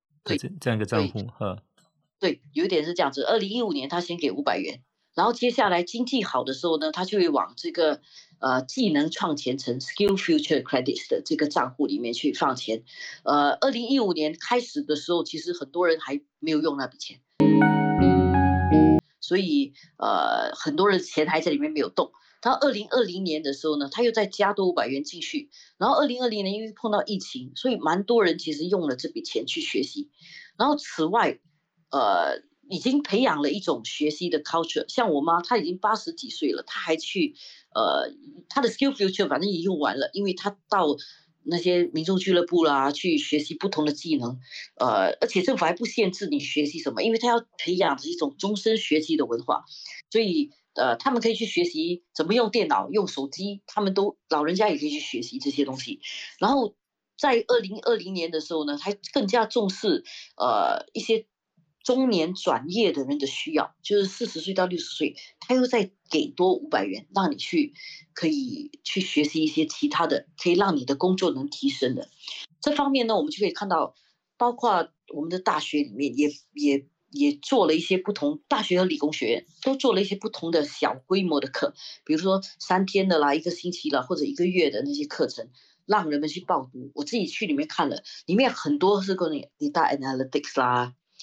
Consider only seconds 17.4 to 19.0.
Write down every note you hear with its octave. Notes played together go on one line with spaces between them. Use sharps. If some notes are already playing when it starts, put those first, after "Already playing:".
Already playing: D#3 G#3 C#4 A#5
F#5
F2 C#3 F#3 C#4
G#5
D#3 F#3 A#3 D#4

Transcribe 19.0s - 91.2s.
所以呃很多人钱还在里面没有动。到二零二零年的时候呢，他又再加多五百元进去，然后二零二零年因为碰到疫情，所以蛮多人其实用了这笔钱去学习。然后此外，呃，已经培养了一种学习的 culture。像我妈，她已经八十几岁了，她还去，呃，她的 skill future 反正也用完了，因为她到 那些民众俱乐部啦，去学习不同的技能。呃，而且政府还不限制你学习什么，因为他要培养一种终身学习的文化，所以呃，他们可以去学习怎么用电脑、用手机，他们都老人家也可以去学习这些东西。然后在二零二零年的时候呢，还更加重视呃一些。中年转业的人的需要，就是四十岁到六十岁，他又再给多五百元，让你去可以去学习一些其他的，可以让你的工作能提升的。这方面呢，我们就可以看到，包括我们的大学里面也也也做了一些不同，大学和理工学院都做了一些不同的小规模的课，比如说三天的啦，一个星期啦，或者一个月的那些课程，让人们去报读。我自己去里面看了，里面很多是关于 data analytics 啦。